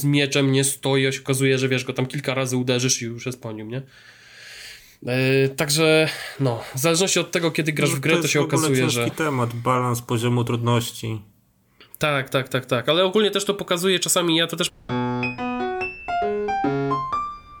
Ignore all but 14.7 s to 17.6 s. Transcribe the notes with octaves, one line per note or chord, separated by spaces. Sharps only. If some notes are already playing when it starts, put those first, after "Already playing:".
B2
D#7
B3
F#4
E7
F5
G#3
G5
C#3
C6
D6